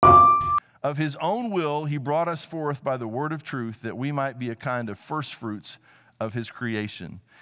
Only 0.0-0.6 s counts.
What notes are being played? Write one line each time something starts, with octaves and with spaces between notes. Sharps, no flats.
D6